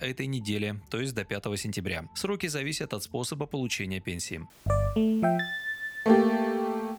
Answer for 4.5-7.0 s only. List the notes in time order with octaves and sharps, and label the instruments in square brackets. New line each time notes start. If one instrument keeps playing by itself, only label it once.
[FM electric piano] G1 D5
A3
F3 E5 G5
A6
[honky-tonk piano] A3 A#3 G4